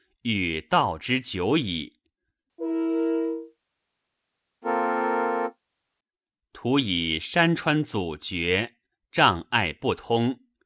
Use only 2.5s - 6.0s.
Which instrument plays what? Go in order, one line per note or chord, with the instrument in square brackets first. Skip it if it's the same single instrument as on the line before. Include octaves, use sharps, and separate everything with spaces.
[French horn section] E4 A#4
[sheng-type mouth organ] A#3 C4 F4 A4 A#4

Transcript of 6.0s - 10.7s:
徒以山川阻绝，障碍不通，